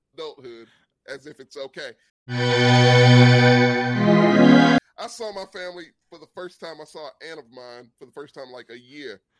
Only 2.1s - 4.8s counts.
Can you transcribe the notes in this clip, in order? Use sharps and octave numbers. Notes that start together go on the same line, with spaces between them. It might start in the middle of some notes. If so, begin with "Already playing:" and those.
B2 B4 G5 G6 A6 C#7
E3 G#3 F4 D#5 C6 B6
B3 C#4 F5 G6 G#6 B6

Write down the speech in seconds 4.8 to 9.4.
I saw my family for the first time. I saw an aunt of mine for the first time like a year.